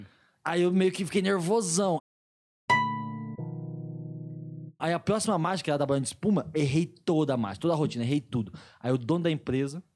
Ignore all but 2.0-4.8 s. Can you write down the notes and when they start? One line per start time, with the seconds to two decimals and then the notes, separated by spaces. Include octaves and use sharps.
2.70 A#2 D3 A3 B5
3.38 B2 D#3 F3